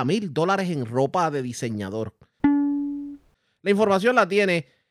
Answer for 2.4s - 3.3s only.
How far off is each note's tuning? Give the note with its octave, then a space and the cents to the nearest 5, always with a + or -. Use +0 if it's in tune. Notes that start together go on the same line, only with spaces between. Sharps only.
D4 -45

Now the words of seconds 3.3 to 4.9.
La información la tiene